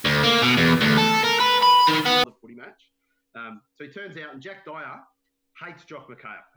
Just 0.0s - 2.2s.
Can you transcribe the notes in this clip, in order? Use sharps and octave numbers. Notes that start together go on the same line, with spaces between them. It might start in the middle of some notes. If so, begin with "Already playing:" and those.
D2
A#3
B2
E2
D2
A4
A#4
B4
B5
D#3
B3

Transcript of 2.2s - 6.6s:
the footy match. Um, so he turns out, and Jack Dyer hates Jock McHale,